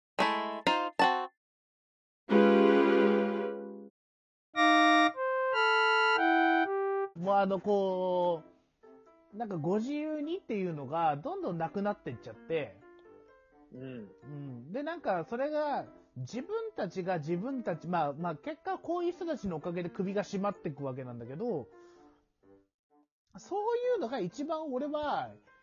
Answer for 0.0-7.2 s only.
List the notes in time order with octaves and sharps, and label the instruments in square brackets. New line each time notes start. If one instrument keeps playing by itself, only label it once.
[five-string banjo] G#3 A3 E4
D#4 F4 C5
C4 F#4 A5
[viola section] G#3 C#4 F4 G4 B4
[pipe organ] D#4 F5 D6 A#6
C5
A4 B5 F6
E4 F#5 G5
G4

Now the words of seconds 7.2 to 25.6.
もうあの、こう、なんかご自由にっていうのが、どんどんなくなっていっちゃって、うん。うん。で、なんか、それが、自分たちが自分たち、まあ、まあ、結果、こういう人たちのおかげで首が締まっていくわけなんだけど、そういうのが一番俺は、